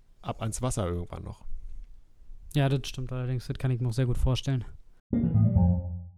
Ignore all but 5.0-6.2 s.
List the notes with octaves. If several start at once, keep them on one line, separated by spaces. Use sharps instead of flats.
A#3
E3
A2
G3
F2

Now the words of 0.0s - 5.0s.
ab ans Wasser irgendwann noch. Ja, das stimmt allerdings, das kann ich mir auch sehr gut vorstellen.